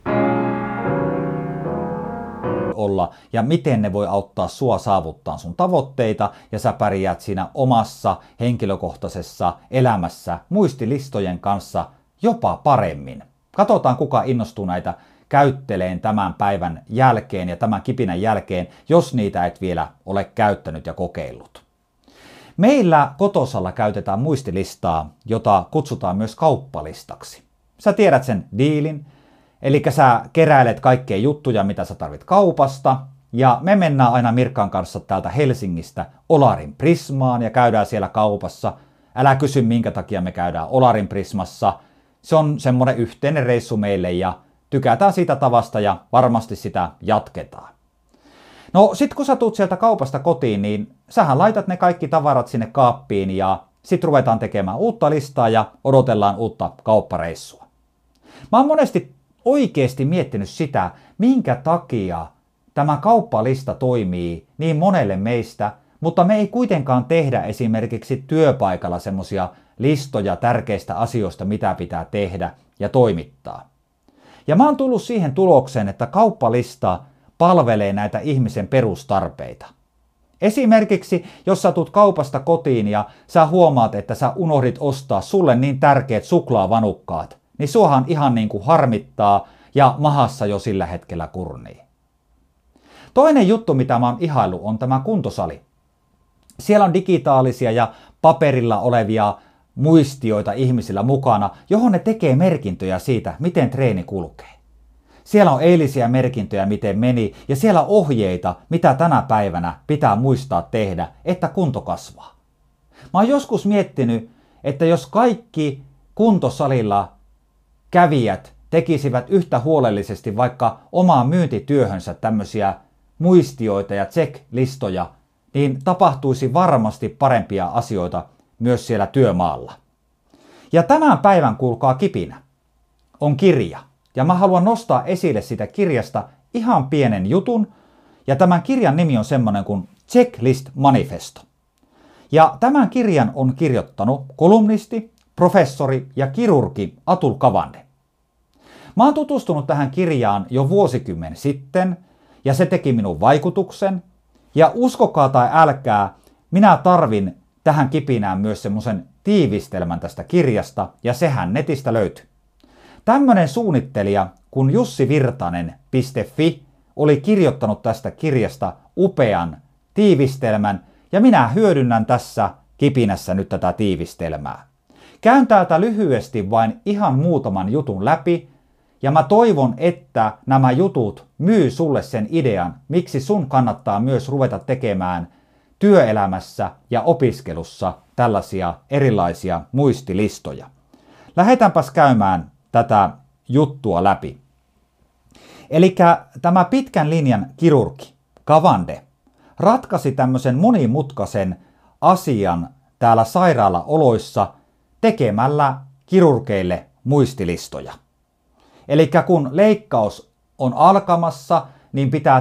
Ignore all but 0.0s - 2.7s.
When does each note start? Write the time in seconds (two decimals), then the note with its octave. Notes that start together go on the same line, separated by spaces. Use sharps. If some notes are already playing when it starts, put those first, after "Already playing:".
0.06 B1 A#2 G#3 C#4
0.78 A#3
0.85 D#2 C#3 F#3 B3
1.65 F2 F3 G#3 B3
2.04 A#3
2.43 A#1 G#2 F#3 B3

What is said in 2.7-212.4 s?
olla ja miten ne voi auttaa sua saavuttaa sun tavoitteita ja sä pärjäät siinä omassa henkilökohtaisessa elämässä muistilistojen kanssa jopa paremmin. Katsotaan kuka innostuu näitä käytteleen tämän päivän jälkeen ja tämän kipinän jälkeen, jos niitä et vielä ole käyttänyt ja kokeillut. Meillä kotosalla käytetään muistilistaa, jota kutsutaan myös kauppalistaksi. Sä tiedät sen diilin, eli sä keräilet kaikkea juttuja, mitä sä tarvit kaupasta, ja me mennään aina Mirkan kanssa täältä Helsingistä Olarin Prismaan ja käydään siellä kaupassa. Älä kysy minkä takia me käydään Olarin Prismassa. Se on semmoinen yhteinen reissu meille ja tykätään siitä tavasta ja varmasti sitä jatketaan. No sit kun sä tuut sieltä kaupasta kotiin, niin sähän laitat ne kaikki tavarat sinne kaappiin ja sit ruvetaan tekemään uutta listaa ja odotellaan uutta kauppareissua. Mä oon monesti oikeasti miettinyt sitä, minkä takia tämä kauppalista toimii niin monelle meistä, mutta me ei kuitenkaan tehdä esimerkiksi työpaikalla semmosia listoja tärkeistä asioista, mitä pitää tehdä ja toimittaa. Ja mä oon tullut siihen tulokseen, että kauppalista palvelee näitä ihmisen perustarpeita. Esimerkiksi, jos sä tulet kaupasta kotiin ja sä huomaat, että sä unohdit ostaa sulle niin tärkeät suklaavanukkaat, niin suohan ihan niin kuin harmittaa ja mahassa jo sillä hetkellä kurnii. Toinen juttu, mitä mä oon ihailu, on tämä kuntosali. Siellä on digitaalisia ja paperilla olevia muistioita ihmisillä mukana, johon ne tekee merkintöjä siitä, miten treeni kulkee. Siellä on eilisiä merkintöjä, miten meni, ja siellä on ohjeita, mitä tänä päivänä pitää muistaa tehdä, että kunto kasvaa. Mä oon joskus miettinyt, että jos kaikki kuntosalilla kävijät tekisivät yhtä huolellisesti vaikka omaan myyntityöhönsä tämmöisiä muistioita ja check-listoja, niin tapahtuisi varmasti parempia asioita myös siellä työmaalla. Ja tämän päivän kuulkaa kipinä on kirja. Ja mä haluan nostaa esille sitä kirjasta ihan pienen jutun. Ja tämän kirjan nimi on semmonen kuin Checklist Manifesto. Ja tämän kirjan on kirjoittanut kolumnisti, professori ja kirurgi Atul Kavande. Mä oon tutustunut tähän kirjaan jo vuosikymmen sitten, ja se teki minun vaikutuksen. Ja uskokaa tai älkää, minä tarvin tähän kipinään myös semmoisen tiivistelmän tästä kirjasta, ja sehän netistä löytyy. Tämmöinen suunnittelija kuin Jussi Virtanen.fi oli kirjoittanut tästä kirjasta upean tiivistelmän, ja minä hyödynnän tässä kipinässä nyt tätä tiivistelmää. Käyn täältä lyhyesti vain ihan muutaman jutun läpi, ja mä toivon, että nämä jutut myy sulle sen idean, miksi sun kannattaa myös ruveta tekemään työelämässä ja opiskelussa tällaisia erilaisia muistilistoja. Lähdetäänpäs käymään tätä juttua läpi. Eli tämä pitkän linjan kirurgi, Kavande, ratkaisi tämmöisen monimutkaisen asian täällä sairaalaoloissa tekemällä kirurgeille muistilistoja. Eli kun leikkaus on alkamassa, niin pitää